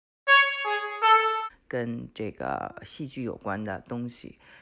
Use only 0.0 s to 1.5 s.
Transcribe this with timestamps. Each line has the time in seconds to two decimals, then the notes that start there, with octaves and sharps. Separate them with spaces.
0.28 C#5
0.65 G#4
1.02 A4